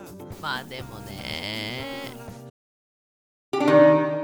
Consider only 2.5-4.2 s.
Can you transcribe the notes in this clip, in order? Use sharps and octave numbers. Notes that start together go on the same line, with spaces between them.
G4
D4
D#3